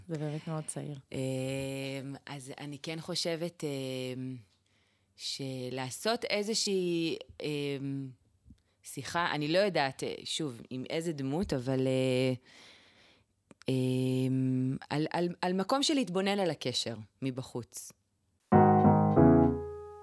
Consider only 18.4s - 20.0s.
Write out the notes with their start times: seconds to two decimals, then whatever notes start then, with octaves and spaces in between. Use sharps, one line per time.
18.52 G#2 D#3 F#4
18.84 G#2 D#3
19.16 E2 C#3 E3 G#4